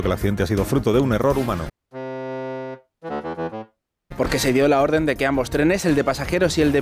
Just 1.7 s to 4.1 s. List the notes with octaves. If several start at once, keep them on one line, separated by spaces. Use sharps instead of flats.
C3
E3
D2 D3
E2 E3
E2 E3
A2